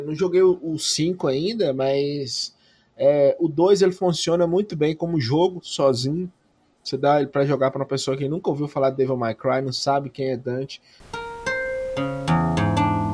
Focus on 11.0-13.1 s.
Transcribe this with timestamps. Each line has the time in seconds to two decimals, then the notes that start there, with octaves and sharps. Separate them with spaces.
11.13 A#4
11.46 C5
11.97 C#3
12.28 E2
12.57 G#2
12.77 D4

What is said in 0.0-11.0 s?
não joguei o 5 ainda, mas é, o 2 ele funciona muito bem como jogo, sozinho. Você dá ele pra jogar pra uma pessoa que nunca ouviu falar de Devil May Cry, não sabe quem é Dante.